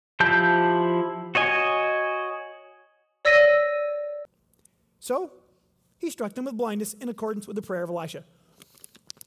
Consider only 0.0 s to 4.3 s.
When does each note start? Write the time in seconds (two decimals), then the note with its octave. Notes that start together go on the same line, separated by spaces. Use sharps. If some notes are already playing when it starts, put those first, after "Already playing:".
0.20 F3 E4 G4 A5 G6
1.35 F#4 C#5 D#5 G#5
3.25 C#5 D5 E6 A#6 B6 D#7